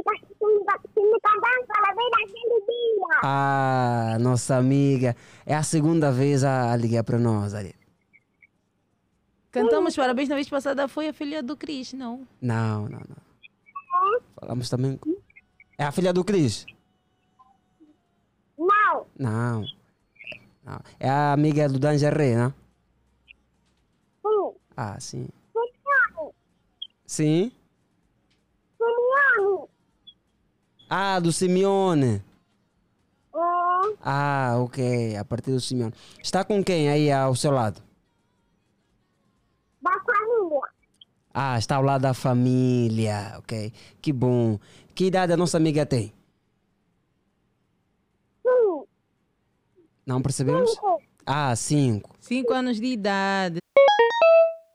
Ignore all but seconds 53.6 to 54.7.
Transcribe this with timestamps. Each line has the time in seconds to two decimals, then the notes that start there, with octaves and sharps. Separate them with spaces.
53.77 C#5
53.88 G#5
53.99 A#4
54.10 A#5
54.22 E5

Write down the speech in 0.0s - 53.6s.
que me cantando parabéns naquele dia. Ah, nossa amiga. É a segunda vez a, a ligar para nós. ali. Cantamos parabéns na vez passada, foi a filha do Cris, não? Não, não, não. Falamos também. com- É a filha do Cris? Não. Não. Não. É a amiga do Dangeré, né? Sim. Ah, sim. Sim? Simeone. Ah, do Simeone. É. Ah, ok. A partir do Simeone. Está com quem aí ao seu lado? Da família. Ah, está ao lado da família. Ok. Que bom. Que idade a nossa amiga tem? Sim. Não percebemos? Cinco. Ah, cinco. Cinco anos de idade.